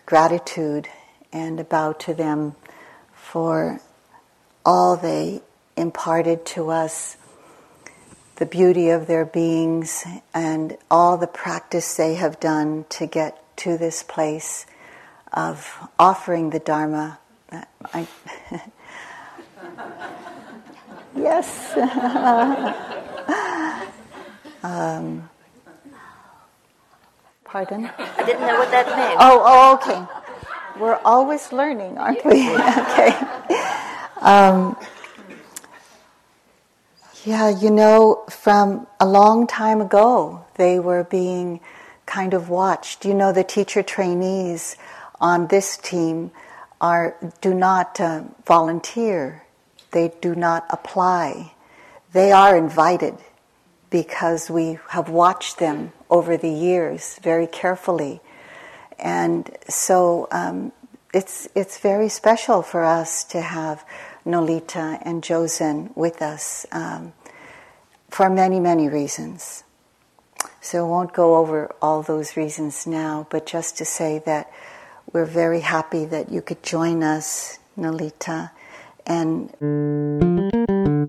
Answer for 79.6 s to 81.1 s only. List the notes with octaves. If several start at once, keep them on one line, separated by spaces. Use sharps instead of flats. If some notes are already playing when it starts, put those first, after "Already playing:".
Already playing: D3
F3
G3
A#3
G3
D3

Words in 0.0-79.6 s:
gratitude and a bow to them for all they imparted to us the beauty of their beings and all the practice they have done to get to this place of offering the Dharma. I, yes. um, pardon? I didn't know what that meant. Oh, oh, okay. We're always learning, aren't we? okay. Um, yeah, you know, from a long time ago, they were being kind of watched. You know, the teacher trainees on this team are do not uh, volunteer. They do not apply. They are invited because we have watched them over the years very carefully, and so um, it's it's very special for us to have Nolita and Josen with us um, for many, many reasons. So I won't go over all those reasons now, but just to say that we're very happy that you could join us, Nolita, and